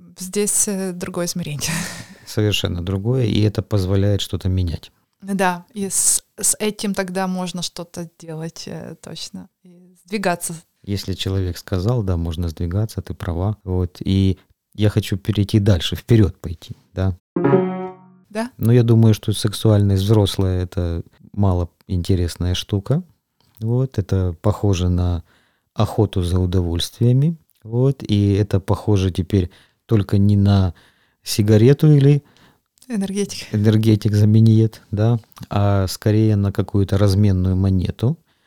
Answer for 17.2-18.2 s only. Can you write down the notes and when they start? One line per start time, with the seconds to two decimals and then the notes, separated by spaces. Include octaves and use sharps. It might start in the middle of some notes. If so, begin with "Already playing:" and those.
17.36 F3
17.44 C#3
17.52 F#3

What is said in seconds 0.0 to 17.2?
здесь другое измерение. Совершенно другое, и это позволяет что-то менять. Да, и с, с этим тогда можно что-то делать точно, и сдвигаться. Если человек сказал, да, можно сдвигаться, ты права. Вот, и я хочу перейти дальше, вперед пойти, да.